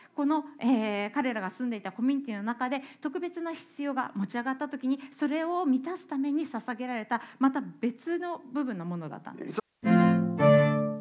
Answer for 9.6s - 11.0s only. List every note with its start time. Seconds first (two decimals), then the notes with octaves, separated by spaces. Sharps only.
9.83 A2 F3 C4 F4
10.38 D3 A3 D4 A4 D5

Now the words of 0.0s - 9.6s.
この、えー彼らが住んでいたコミュニティの中で特別な必要が持ち上がった時にそれを満たすために捧げられたまた別の部分のものだったんです。